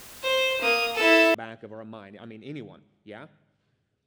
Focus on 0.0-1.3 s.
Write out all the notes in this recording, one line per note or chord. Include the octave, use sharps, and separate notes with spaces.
C5
A#3 D#6
E4 A4